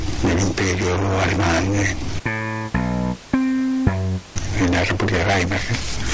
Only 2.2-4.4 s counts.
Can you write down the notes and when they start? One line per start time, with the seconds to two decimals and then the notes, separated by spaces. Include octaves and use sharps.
2.25 A2
2.74 B1
3.33 C4
3.86 F#2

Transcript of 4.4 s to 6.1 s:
en la República de Weimar,